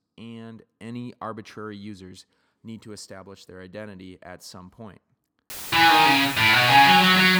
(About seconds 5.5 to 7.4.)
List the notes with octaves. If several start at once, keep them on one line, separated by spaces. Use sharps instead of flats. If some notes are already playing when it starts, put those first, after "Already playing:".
E3 G#5
D#3
C#3
A2
B2
C#3 G#5
F#3
F#3
F#3